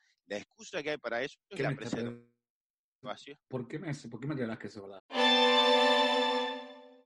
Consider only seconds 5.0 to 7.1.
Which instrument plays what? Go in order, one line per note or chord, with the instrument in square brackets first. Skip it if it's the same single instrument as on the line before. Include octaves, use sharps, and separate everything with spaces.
[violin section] B3 C4 D5 A5 A6